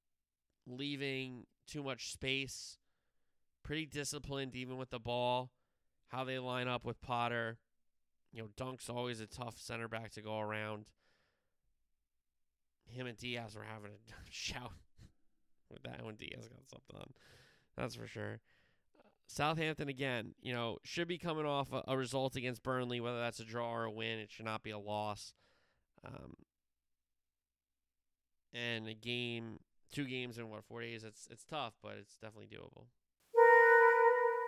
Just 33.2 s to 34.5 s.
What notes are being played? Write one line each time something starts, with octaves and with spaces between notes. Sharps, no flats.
A#4 B4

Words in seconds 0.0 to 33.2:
leaving too much space pretty disciplined even with the ball how they line up with potter You know, Dunk's always a tough center back to go around. Him and Diaz were having a shout with that when Diaz got something on. That's for sure. Southampton again, you know, should be coming off a, a, result against Burnley, whether that's a draw or a win. It should not be a loss. Um, and a game, two games in what four days? It's it's tough, but it's definitely doable.